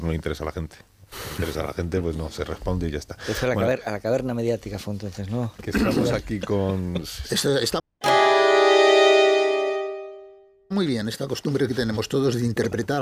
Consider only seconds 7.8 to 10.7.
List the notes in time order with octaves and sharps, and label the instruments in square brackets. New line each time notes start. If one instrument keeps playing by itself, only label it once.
[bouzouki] D4 E4 G#4 [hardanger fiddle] G4 D#5